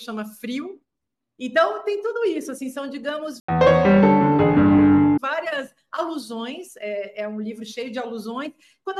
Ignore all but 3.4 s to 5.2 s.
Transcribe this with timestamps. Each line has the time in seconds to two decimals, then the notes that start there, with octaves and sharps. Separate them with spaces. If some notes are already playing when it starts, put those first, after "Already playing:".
3.48 E2
3.61 C5
3.66 E2 C#5
3.85 G3
4.02 D3 A4
4.21 D3
4.39 A1 G#4
4.57 G2
4.75 D3
4.93 D3